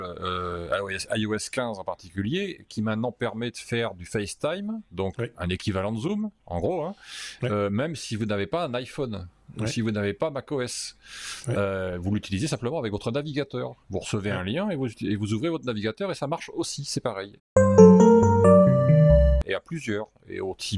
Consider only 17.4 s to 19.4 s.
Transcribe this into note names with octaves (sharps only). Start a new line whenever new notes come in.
G2 C5
F#3 A4
A3 A#4
G2 A#4
F#3 D5
C3
D#3
C2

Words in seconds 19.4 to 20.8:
et à plusieurs, et aussi